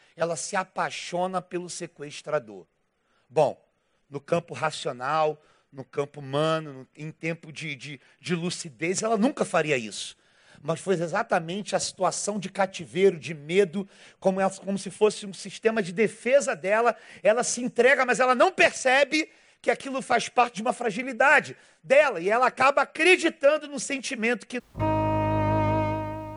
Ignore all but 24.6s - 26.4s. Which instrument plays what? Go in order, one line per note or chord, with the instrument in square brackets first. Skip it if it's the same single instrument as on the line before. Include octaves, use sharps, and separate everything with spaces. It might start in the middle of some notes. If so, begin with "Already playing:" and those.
[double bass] G#1 D#4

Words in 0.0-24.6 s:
ela se apaixona pelo sequestrador. Bom, no campo racional, no campo humano, em tempo de, de, de lucidez, ela nunca faria isso. Mas foi exatamente a situação de cativeiro, de medo, como, ela, como se fosse um sistema de defesa dela. Ela se entrega, mas ela não percebe que aquilo faz parte de uma fragilidade dela e ela acaba acreditando no sentimento que